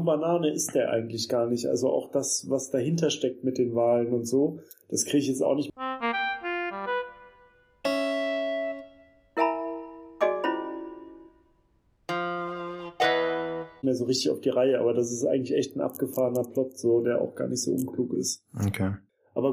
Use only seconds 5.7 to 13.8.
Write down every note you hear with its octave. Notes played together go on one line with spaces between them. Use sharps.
C4
A#3
G5
F4
G3
B4
C#4 E5
E4 A#4 E5 G#5 A#5 B5
F#4 G#4 D5 D#5 G#5 D6
C#4 E4 F4 C5 B5
F3
E2 E3 F3 B4 D#5 F#5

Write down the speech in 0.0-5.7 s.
Banane ist der eigentlich gar nicht. Also auch das, was dahinter steckt mit den Wahlen und so, das kriege ich jetzt auch nicht